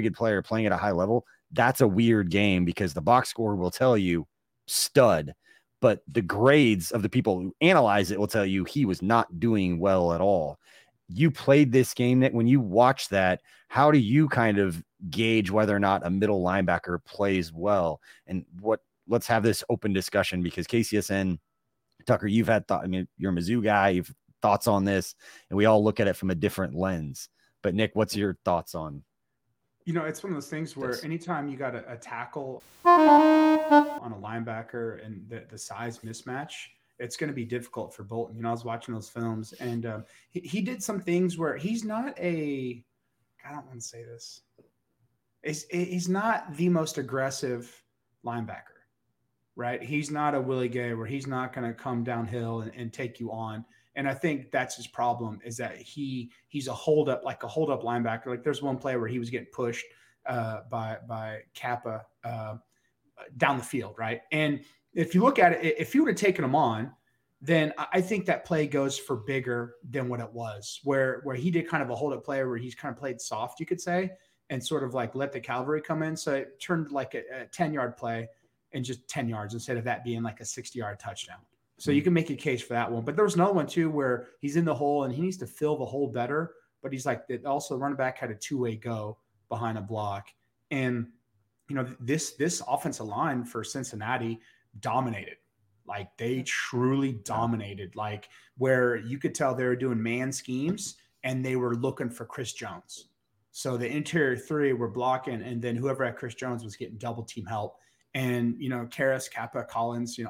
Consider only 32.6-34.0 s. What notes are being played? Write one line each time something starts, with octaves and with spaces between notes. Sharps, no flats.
F4
D#4
D4
D#4
D4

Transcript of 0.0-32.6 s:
good player playing at a high level. That's a weird game because the box score will tell you stud, but the grades of the people who analyze it will tell you he was not doing well at all you played this game that when you watch that, how do you kind of gauge whether or not a middle linebacker plays well? And what let's have this open discussion because KCSN, Tucker, you've had thought, I mean, you're a Mizzou guy, you've thoughts on this, and we all look at it from a different lens. But Nick, what's your thoughts on you know, it's one of those things where anytime you got a, a tackle